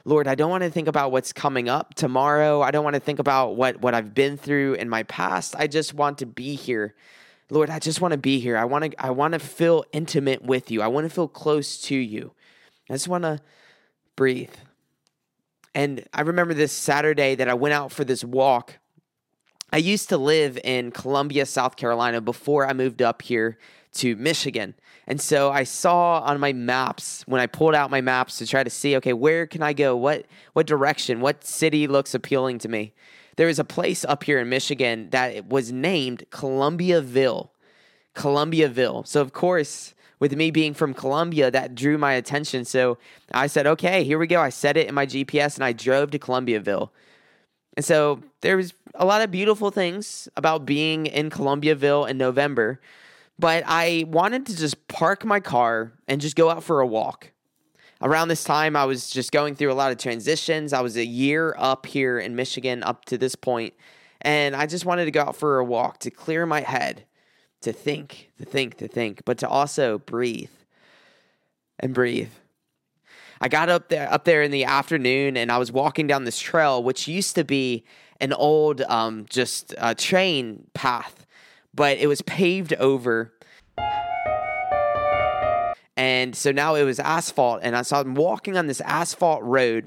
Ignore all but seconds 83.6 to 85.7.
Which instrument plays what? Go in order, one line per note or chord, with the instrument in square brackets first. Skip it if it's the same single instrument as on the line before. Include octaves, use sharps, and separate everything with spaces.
[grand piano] F5 [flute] G#5
[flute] F#5
[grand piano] D#5
[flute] F#5
[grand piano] D5 [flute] F5
[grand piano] D5
[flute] F#5
[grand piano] F5
D#5
[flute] F5
[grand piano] D#5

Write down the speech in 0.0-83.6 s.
Lord, I don't want to think about what's coming up tomorrow. I don't want to think about what, what I've been through in my past. I just want to be here. Lord, I just want to be here. I want to I want to feel intimate with you. I want to feel close to you. I just want to breathe. And I remember this Saturday that I went out for this walk I used to live in Columbia, South Carolina before I moved up here to Michigan. And so I saw on my maps when I pulled out my maps to try to see, okay, where can I go? What what direction? What city looks appealing to me? There is a place up here in Michigan that was named Columbiaville. Columbiaville. So of course, with me being from Columbia, that drew my attention. So I said, okay, here we go. I set it in my GPS and I drove to Columbiaville. And so there was a lot of beautiful things about being in Columbiaville in November, but I wanted to just park my car and just go out for a walk. Around this time, I was just going through a lot of transitions. I was a year up here in Michigan up to this point, and I just wanted to go out for a walk to clear my head, to think, to think, to think, but to also breathe and breathe. I got up there up there in the afternoon and I was walking down this trail, which used to be an old um, just uh, train path, but it was paved over